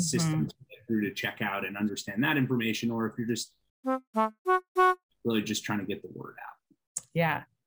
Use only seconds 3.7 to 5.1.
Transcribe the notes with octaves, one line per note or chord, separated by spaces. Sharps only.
C4
A3
F#4
F#4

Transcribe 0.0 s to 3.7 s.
system to get through to check out and understand that information, or if you're just